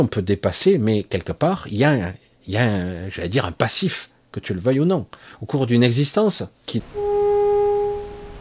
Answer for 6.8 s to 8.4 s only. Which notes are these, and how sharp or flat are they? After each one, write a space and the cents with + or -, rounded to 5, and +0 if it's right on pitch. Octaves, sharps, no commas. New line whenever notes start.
G#4 -20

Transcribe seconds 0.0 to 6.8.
on peut dépasser, mais quelque part, il y a, un, y a j'allais dire, un passif, que tu le veuilles ou non, au cours d'une existence, qui